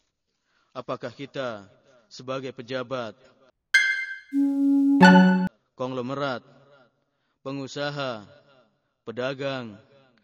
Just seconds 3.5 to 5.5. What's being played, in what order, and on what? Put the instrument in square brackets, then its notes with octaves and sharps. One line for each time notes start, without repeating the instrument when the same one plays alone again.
[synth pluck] G6 G#6 C7
[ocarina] C#4
[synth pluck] F#3 A5 F#6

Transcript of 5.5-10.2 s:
konglomerat, pengusaha, pedagang,